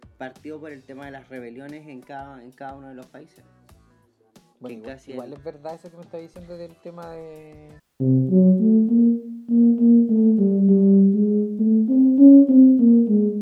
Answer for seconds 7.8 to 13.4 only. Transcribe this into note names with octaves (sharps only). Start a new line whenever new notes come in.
C3
F#3
A3
A#3
A#3
A#3
A3
G3
G3
G#3
A3
C4
C#4
C4
A#3
G#3